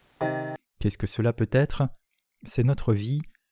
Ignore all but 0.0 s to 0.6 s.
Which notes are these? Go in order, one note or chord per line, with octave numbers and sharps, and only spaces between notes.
C3 D#3